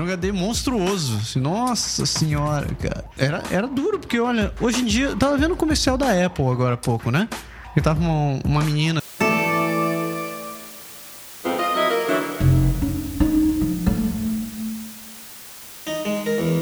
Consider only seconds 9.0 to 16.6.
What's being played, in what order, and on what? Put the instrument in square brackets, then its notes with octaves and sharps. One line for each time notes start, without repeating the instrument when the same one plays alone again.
[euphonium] E3 [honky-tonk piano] A3 [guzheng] A4 [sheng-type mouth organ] D5 D6
[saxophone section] F2 G#2 B3 C4 F4
F4 D#5
F#3 E4 D#5
A#3 A#4
D3 E3 F#3 D4 E4
[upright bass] F1
C#4
D#4
F3
A3
[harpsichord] D#4
G#3
A#4
E2